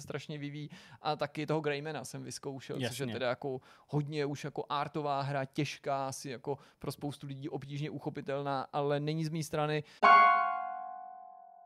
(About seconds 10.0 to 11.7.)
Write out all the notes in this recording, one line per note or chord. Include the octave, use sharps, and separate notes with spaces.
F5 F#5 G#5 C6 C#6 F6